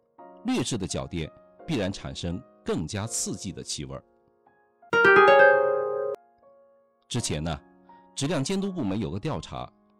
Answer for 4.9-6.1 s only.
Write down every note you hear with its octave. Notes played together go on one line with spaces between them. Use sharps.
A#4
G4
G#4
C#5
C5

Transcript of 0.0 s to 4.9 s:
劣质的脚垫。必然产生更加刺激的气味。